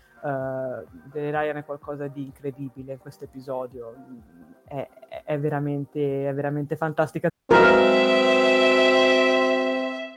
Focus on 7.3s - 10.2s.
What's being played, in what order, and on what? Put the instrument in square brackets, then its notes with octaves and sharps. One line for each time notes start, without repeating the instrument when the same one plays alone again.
[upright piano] F#3 G#3 B4 [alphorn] C4 [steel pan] A#4 [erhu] E5